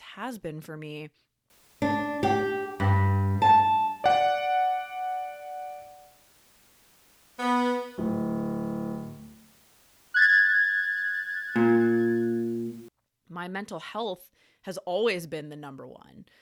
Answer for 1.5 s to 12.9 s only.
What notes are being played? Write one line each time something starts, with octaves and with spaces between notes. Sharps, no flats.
D4
G4
G2
A5
D5 F#5
B3
D1
F#6 G#6 A6
A#2